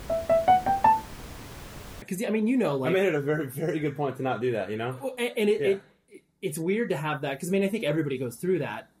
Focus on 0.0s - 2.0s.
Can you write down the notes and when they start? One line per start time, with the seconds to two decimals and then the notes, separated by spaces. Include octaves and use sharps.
0.10 E5
0.29 E5
0.48 F#5
0.66 G5
0.84 A5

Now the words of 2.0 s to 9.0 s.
Because I mean, you know, like I made it a very, very good point to not do that, you know? and, and it, Yeah. it it's weird to have that because I mean I think everybody goes through that